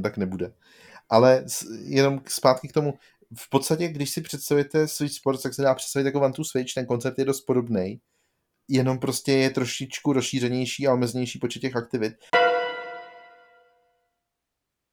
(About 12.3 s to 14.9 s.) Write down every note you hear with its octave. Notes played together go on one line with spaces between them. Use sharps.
B4 F5 B5